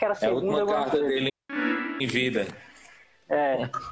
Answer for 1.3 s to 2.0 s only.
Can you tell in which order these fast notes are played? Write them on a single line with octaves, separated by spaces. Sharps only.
C#4 D4 B3 A#3 E4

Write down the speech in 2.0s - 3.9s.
em vida. É,